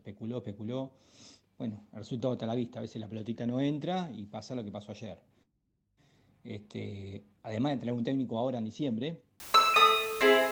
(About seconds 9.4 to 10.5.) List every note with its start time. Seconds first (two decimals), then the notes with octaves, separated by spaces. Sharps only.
9.54 E6
9.76 A3 D#6
10.21 C4 E4 G#4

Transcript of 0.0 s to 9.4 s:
especuló, especuló. Bueno, el resultado está a la vista. A veces la pelotita no entra y pasa lo que pasó ayer. Este, además de tener un técnico ahora en diciembre,